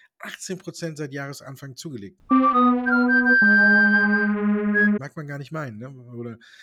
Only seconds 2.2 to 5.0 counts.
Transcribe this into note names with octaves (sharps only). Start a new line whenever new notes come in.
C4 D6
D6
B3 D#6
G6
F6
G6
G6
G#3
G#6